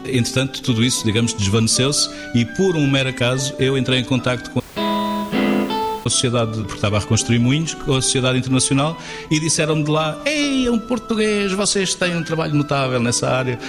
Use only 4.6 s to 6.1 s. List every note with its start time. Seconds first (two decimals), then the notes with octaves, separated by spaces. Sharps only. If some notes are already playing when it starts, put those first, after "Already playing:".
4.77 G#3 E4
5.32 G#3 A3 B3 C4 D4 F4
5.70 A4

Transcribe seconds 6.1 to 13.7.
a sociedade, porque estava a reconstruir moinhos, com a Sociedade Internacional, e disseram-me de lá: Ei, é um português, vocês têm um trabalho notável nessa área,